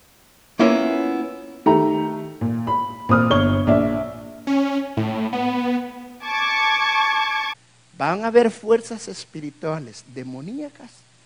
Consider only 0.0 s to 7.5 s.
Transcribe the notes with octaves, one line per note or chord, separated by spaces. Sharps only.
A#3 B3 C#4 E4 F4 A#4
D#3 A3 G4 A#5
A#2
B5
A#2 C4 D#6 F6
G1 C#5 C#6 G7
A#1 D5 E5
C#4
A2
B3
A5 C#6 D6 G#6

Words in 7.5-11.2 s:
Van a haber fuerzas espirituales demoníacas